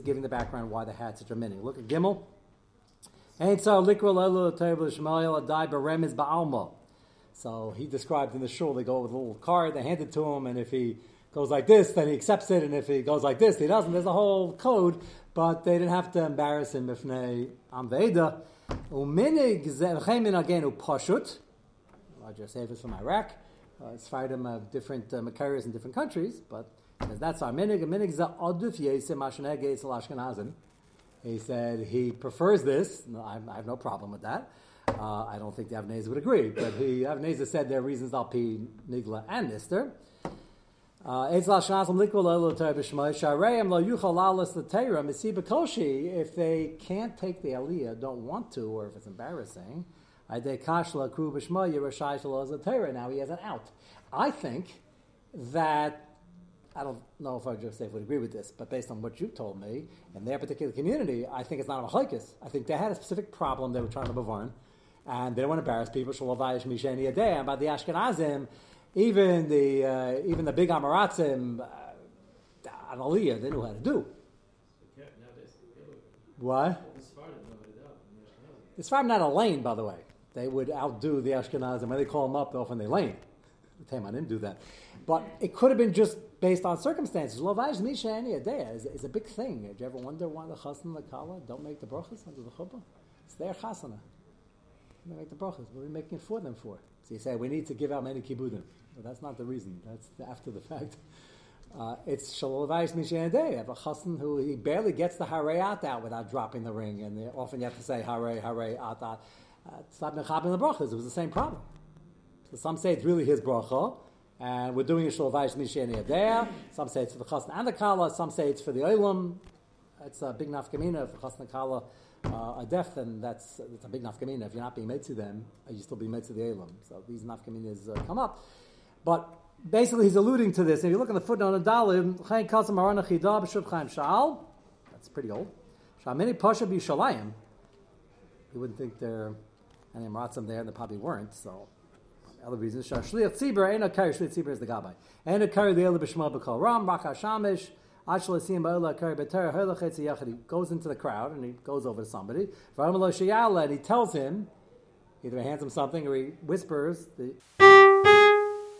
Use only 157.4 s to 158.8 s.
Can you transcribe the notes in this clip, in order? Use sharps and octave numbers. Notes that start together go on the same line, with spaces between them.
G4
G#4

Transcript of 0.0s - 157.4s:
giving the background why they had such a meaning. Look at Gimel. Ain't so likra lelu table shmael adai beremiz ba'alma. So he described in the shul, they go with a little card, they hand it to him, and if he goes like this, then he accepts it, and if he goes like this, he doesn't. There's a whole code, but they didn't have to embarrass him if am veda. Uminig zechemin again upashut. Roger Savers from Iraq. Uh, it's Fardim of different uh, Makaris in different countries, but that's our minig. Minig za aduf yesim ashenege. He said he prefers this. No, I, I have no problem with that. Uh, I don't think the Avnez would agree, but he Avnez said there are reasons Al Pi Nigla and Nister. Uh, if they can't take the aliyah, don't want to, or if it's embarrassing, now he has an out. I think that I don't know if our Joseph would agree with this, but based on what you told me, in their particular community, I think it's not a machlekes. I think they had a specific problem they were trying to bavarn, and they don't want to embarrass people. Shalavayish misheni and by the Ashkenazim, even the uh, even the big Amaratzim, uh, an aliyah, they knew how to do. What? The Sfardim not a lane, by the way. They would outdo the Ashkenazim. When they call them up, often they lane. The Taman didn't do that. But it could have been just based on circumstances. Lovaj Misha Adeya is, a big thing. Did you ever wonder why the chasna and the kala don't make the brachas under the chuppah? It's their chasana. They make the brachas. What are we making it for them for? So you say, we need to give out many kibbudim. But that's not the reason. That's after the fact. Uh, it's shalovayis mishanadei. I have a chassan who he barely gets the harayat out without dropping the ring, and often you have to say hare hare atat. Stop mechabin the brachas. It was the same problem. So some say it's really his bracha, and we're doing a shalovayis mishanadei. Some say it's for the chassan and the kala. Some say it's for the olam. It's a big nafkamina for chassan kala uh, a deaf, then that's, that's a big nafkamina. If you're not being made to them, you still being made to the elam. So these nafkaminas uh, come up. But basically, he's alluding to this. If you look at the footnote on Dalim, Chayin Kasam Arana Chida B'Shuv Chaim Sha'al, that's pretty old. Shamini Pasha B'Shalayim, you wouldn't think there are any Emiratim there, and there probably weren't, so other reasons. Shliach Tzibur, Eina Kari, Shliach Tzibur is the Gabbai. Eina Kari, the Ela B'Shma B'Kol Ram, Raka Shamish, goes into the crowd and he goes over to somebody. And he tells him, either he hands him something or he whispers,